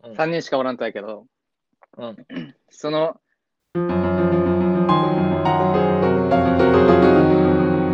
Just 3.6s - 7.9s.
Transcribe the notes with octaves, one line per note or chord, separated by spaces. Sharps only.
F3
F#2
F#2
F3
F3
F#2
F#2
F3
D#3 G#5 C6
F#3
F#2
F#2
D#3 F#5 A#5
F#3
F#2 G#4 C5
F#2
C3 F#4 A#4
F#3
F2 C#5 F5
F2
C3 F#4 A#4
F#3 G#4 C5
F2 F4 G#4
F2 D#4 F#4
D#3
F#3
F2
F2
D#3